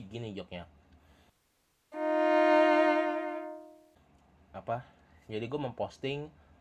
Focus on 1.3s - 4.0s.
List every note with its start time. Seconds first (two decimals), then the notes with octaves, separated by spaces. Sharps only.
1.97 D#4 F4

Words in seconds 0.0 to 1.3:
gini joknya.